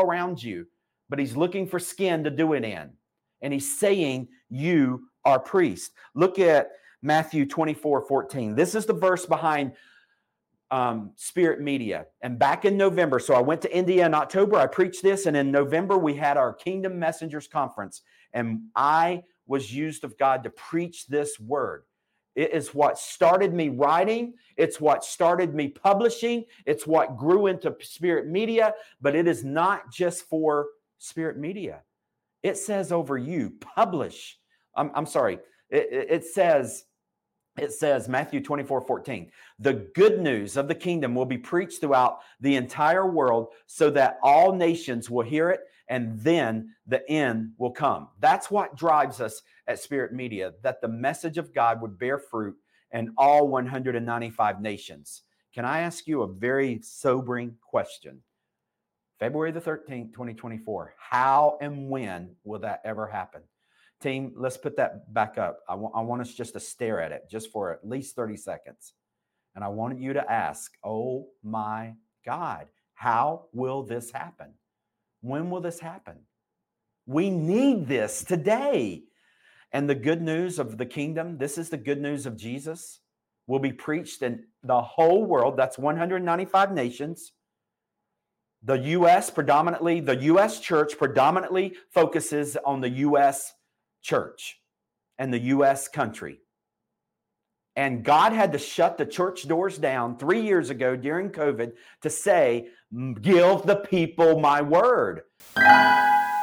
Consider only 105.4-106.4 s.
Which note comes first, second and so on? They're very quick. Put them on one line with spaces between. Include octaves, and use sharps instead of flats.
G6 B6 G#5 F#6 B5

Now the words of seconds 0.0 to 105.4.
around you, but he's looking for skin to do it in. And he's saying, You are priest. Look at Matthew 24 14. This is the verse behind um, Spirit Media. And back in November, so I went to India in October, I preached this, and in November, we had our Kingdom Messengers Conference, and I was used of God to preach this word. It is what started me writing. It's what started me publishing. It's what grew into Spirit Media, but it is not just for Spirit Media. It says over you, publish. I'm, I'm sorry. It, it says, it says matthew 24 14 the good news of the kingdom will be preached throughout the entire world so that all nations will hear it and then the end will come that's what drives us at spirit media that the message of god would bear fruit in all 195 nations can i ask you a very sobering question february the 13th 2024 how and when will that ever happen Team, let's put that back up. I, w- I want us just to stare at it just for at least 30 seconds. And I want you to ask, oh my God, how will this happen? When will this happen? We need this today. And the good news of the kingdom, this is the good news of Jesus, will be preached in the whole world. That's 195 nations. The US predominantly, the US church predominantly focuses on the US church and the U.S. country. And God had to shut the church doors down three years ago during COVID to say, Give the people my word.